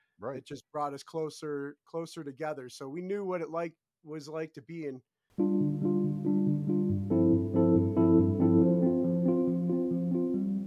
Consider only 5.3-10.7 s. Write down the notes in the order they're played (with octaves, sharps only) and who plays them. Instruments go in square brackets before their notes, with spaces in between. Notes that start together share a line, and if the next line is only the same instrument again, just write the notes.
[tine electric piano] G3 D4 F4
D3
G3 D4 F4
D3
G3 D4 F4
D3
G3 D4 F4
G2
F3 C4 E4 A4
G2
F3 C4 E4 A4
G2
F3 C4 E4 A4
G2
F3 C4 E4 A4
F3
C4 F4
F3
C4 F4
F3
C4 F4
F3
C4 F4
G3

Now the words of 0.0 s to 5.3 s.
Right. It just brought us closer closer together. So we knew what it like was like to be in